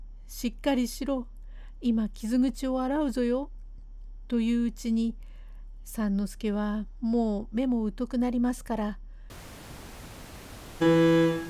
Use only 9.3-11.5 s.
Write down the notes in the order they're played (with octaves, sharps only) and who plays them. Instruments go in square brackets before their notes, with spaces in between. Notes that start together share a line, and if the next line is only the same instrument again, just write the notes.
[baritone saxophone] E3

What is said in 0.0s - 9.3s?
しっかりしろ今傷口を洗うぞよ。といううちに三之助はもう目も疎くなりますから